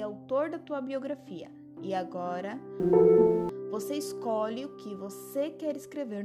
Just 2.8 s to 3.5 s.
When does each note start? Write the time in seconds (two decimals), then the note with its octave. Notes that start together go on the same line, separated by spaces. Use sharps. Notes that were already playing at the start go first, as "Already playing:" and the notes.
Already playing: F3 F#3
2.93 A4
3.18 A3